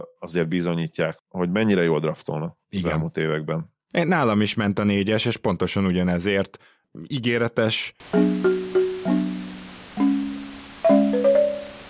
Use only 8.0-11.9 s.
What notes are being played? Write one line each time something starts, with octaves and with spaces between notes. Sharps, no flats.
F#3 B3 D4 G#4
F#4
F#4
F#3 B3 D4
G#3 C#4
E5
G#3 C#4 D5
B4
C#5
D5